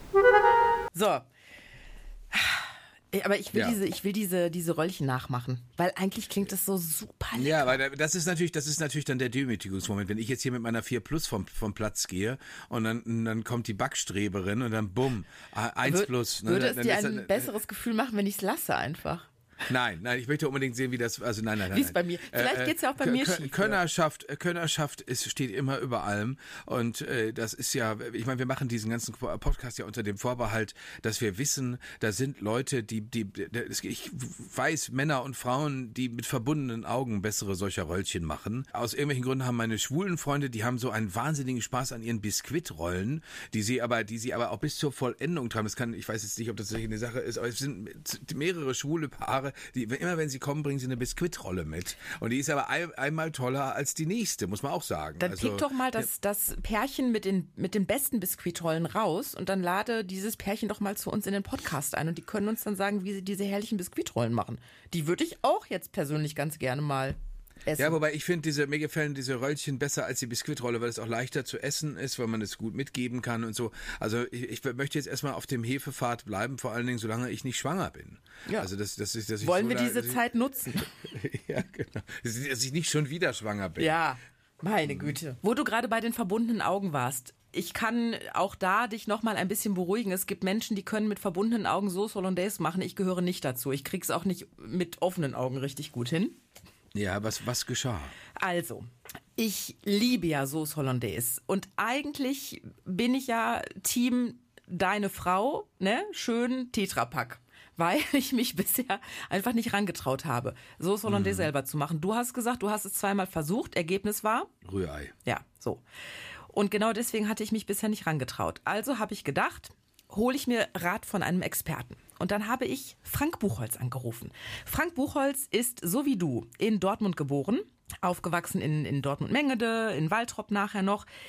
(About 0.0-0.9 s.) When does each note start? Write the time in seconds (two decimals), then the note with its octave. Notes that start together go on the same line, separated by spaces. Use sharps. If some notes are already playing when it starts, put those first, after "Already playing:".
0.13 G4
0.22 B4
0.32 G#4
0.41 A#4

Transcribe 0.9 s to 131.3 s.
So. Ey, Aber ich will Ja. diese, ich will diese, diese Röllchen nachmachen, weil eigentlich klingt das so super lecker. Ja, aber da- das ist natürlich, das ist natürlich dann der Demütigungsmoment, wenn ich jetzt hier mit meiner 4 Plus vom, vom Platz gehe und dann, dann kommt die Backstreberin und dann bumm, 1 Wür- Plus. ne, Würde dann- es dir ein dann- besseres Gefühl machen, wenn ich es lasse einfach? Nein, nein, ich möchte unbedingt sehen, wie das, also nein, nein, nein. Wie es bei mir. Vielleicht Äh, geht's ja auch bei mir schief. Könnerschaft, äh, Könnerschaft ist, steht immer über allem und äh, das ist ja, ich meine, wir machen diesen ganzen Podcast ja unter dem Vorbehalt, dass wir wissen, da sind Leute, die, die, ich weiß Männer und Frauen, die mit verbundenen Augen bessere solcher Röllchen machen. Aus irgendwelchen Gründen haben meine schwulen Freunde, die haben so einen wahnsinnigen Spaß an ihren Biskuitrollen, die sie aber, die sie aber auch bis zur Vollendung treiben. Das kann, ich weiß jetzt nicht, ob das eine Sache ist, aber es sind mehrere schwule Paare, die immer wenn sie kommen, bringen sie eine Biskuitrolle mit. Und die ist aber ein, einmal toller als die nächste, muss man auch sagen. Dann Also, pick doch mal das, das Pärchen mit den, mit den besten Biskuitrollen raus und dann lade dieses Pärchen doch mal zu uns in den Podcast ein und die können uns dann sagen, wie sie diese herrlichen Biskuitrollen machen. Die würde ich auch jetzt persönlich ganz gerne mal essen. Ja, wobei ich finde, diese, mir gefallen diese Röllchen besser als die Biskuitrolle, weil es auch leichter zu essen ist, weil man es gut mitgeben kann und so. Also ich, ich möchte jetzt erstmal auf dem Hefepfad bleiben, vor allen Dingen, solange ich nicht schwanger bin. Ja. Also das, das ist, dass ich Wollen so wir da- diese ich- Zeit nutzen? ja, genau. Dass ich nicht schon wieder schwanger bin. Ja, meine Güte. Wo du gerade bei den verbundenen Augen warst. Ich kann auch da dich noch mal ein bisschen beruhigen. Es gibt Menschen, die können mit verbundenen Augen Sauce Hollandaise machen. Ich gehöre nicht dazu. Ich krieg's auch nicht mit offenen Augen richtig gut hin. Ja, was, was geschah? Also, ich liebe ja Sauce Hollandaise und eigentlich bin ich ja Team deine Frau, ne, schön Tetrapack. Weil ich mich bisher einfach nicht rangetraut habe, Sauce Hollandaise selber zu machen. Du hast gesagt, du hast es zweimal versucht. Ergebnis war? Rührei. Ja, so. Und genau deswegen hatte ich mich bisher nicht rangetraut. Also habe ich gedacht, hole ich mir Rat von einem Experten. Und dann habe ich Frank Buchholz angerufen. Frank Buchholz ist, so wie du, in Dortmund geboren, aufgewachsen in, in Dortmund-Mengede, in Waltrop nachher noch.